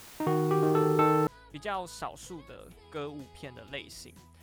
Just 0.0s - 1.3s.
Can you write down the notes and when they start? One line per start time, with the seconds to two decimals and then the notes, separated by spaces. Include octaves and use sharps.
0.20 D#4
0.27 D#3 F#4
0.51 G4
0.63 D#3
0.75 A4
0.99 D#3 A4